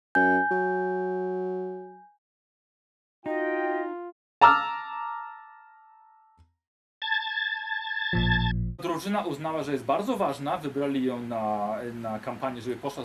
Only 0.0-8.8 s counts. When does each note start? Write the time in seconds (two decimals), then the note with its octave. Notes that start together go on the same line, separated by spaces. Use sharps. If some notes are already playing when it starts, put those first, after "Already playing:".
0.15 F#2 G#5 G6
0.51 F#3
3.26 D#4 F4 F#4 D#5 G5
4.41 A5 A#5 D6 E6 F6
7.02 A5 G#6 A6
8.13 A1 A#2 F3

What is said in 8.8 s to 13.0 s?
drużyna uznała, że jest bardzo ważna, wybrali ją na, na kampanię, żeby poszła